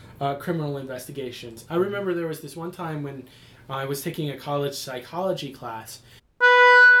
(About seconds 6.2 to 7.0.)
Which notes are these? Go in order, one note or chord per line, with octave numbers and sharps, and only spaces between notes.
B4